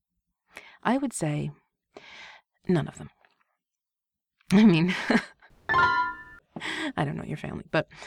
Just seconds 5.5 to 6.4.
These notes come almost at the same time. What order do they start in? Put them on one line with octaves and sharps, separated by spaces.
A6 C6 F6 B5